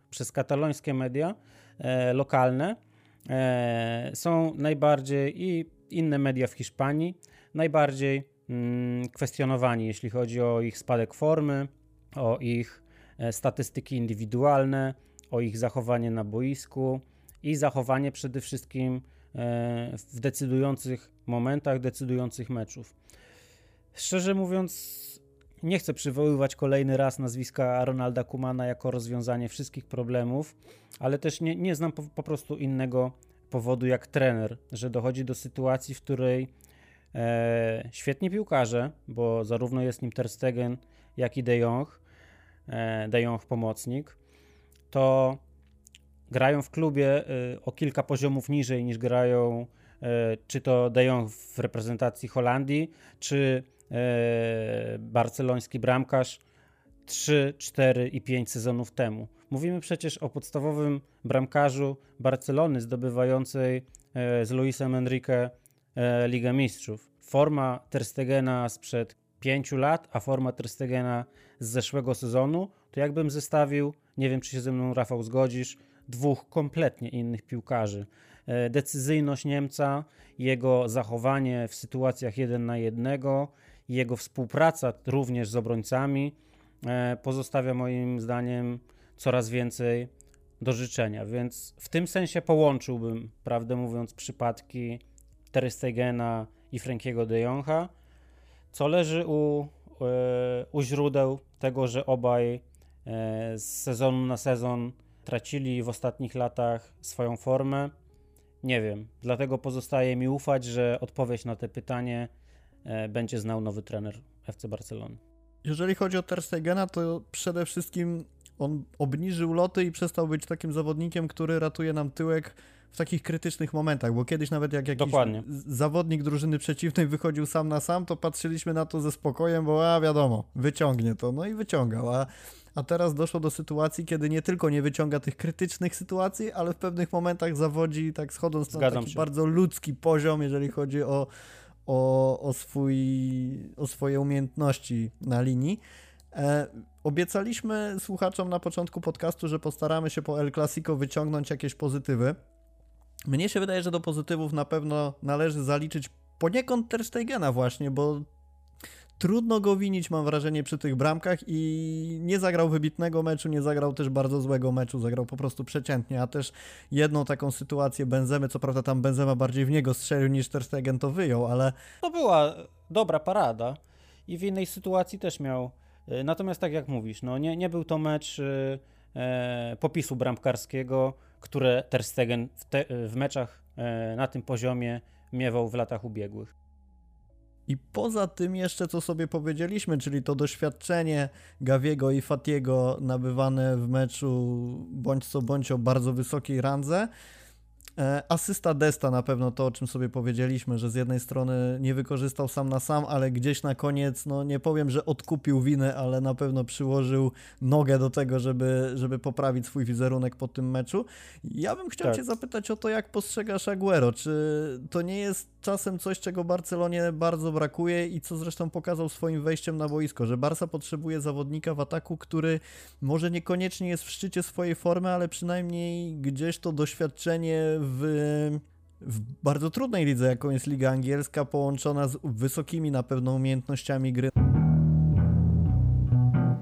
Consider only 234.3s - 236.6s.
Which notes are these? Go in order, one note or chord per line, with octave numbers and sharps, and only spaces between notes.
C#2 F#2 C3 B3
D#1 D#3 A#3 C#4
E2 G2 A#2 E3
B1 F#2
B2
B2 E3 F3 G3